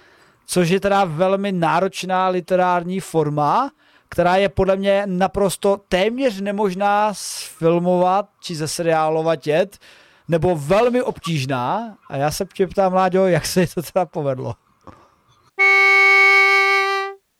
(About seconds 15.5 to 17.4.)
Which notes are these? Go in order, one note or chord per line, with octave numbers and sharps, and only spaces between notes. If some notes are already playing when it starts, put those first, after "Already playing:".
G4 C#7